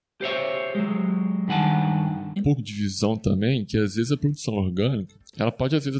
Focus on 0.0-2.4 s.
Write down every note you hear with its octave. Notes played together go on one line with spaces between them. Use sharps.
G4 C5 C#5 E5
F#3 G#3
G2 D#3 F#5 G#5 A5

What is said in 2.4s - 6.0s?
um pouco de visão também que às vezes a produção orgânica ela pode às vezes